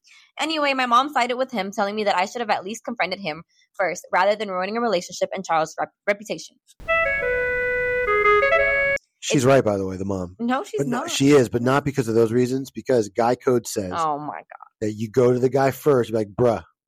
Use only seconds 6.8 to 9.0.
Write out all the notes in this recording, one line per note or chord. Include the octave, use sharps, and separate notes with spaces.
E5
C#5
B4
G#4
G#4
C#5
E5
C#5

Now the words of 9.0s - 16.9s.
She's right, by the way, the mom. No, she's But no, not. she is, but not because of those reasons. Because Guy Code says oh my god. That you go to the guy first, like, bruh,